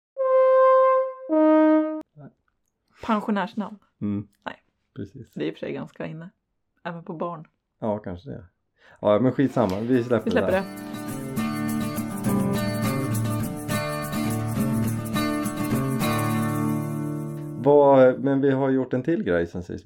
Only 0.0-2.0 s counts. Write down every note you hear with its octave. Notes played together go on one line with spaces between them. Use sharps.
C5
D#4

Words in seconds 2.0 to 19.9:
Nej. Pensionärsnamn. Mm. Nej. Precis. Det är i och för sig ganska inne. Även på barn. Ja kanske det. Ja men skitsamma, vi släpper, Vi släpper det. det. Vad, men vi har gjort en till grej sen sist.